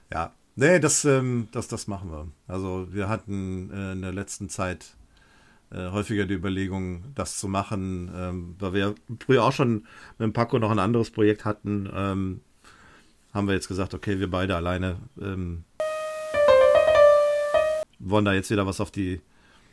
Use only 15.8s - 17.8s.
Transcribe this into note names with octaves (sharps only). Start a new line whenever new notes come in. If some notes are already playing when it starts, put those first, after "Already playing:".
Already playing: D#5
D5
C5
D5
D#5
D#5
D5
D#5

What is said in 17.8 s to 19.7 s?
wollen da jetzt wieder was auf die